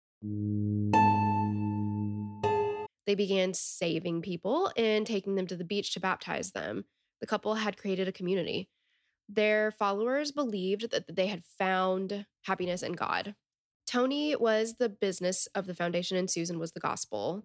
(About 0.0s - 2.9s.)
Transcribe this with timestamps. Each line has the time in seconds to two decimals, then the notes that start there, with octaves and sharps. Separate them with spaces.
0.23 G#2
0.93 A5
2.43 G#4 A5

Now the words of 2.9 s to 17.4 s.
They began saving people and taking them to the beach to baptize them. The couple had created a community. Their followers believed that they had found happiness in God. Tony was the business of the foundation and Susan was the gospel.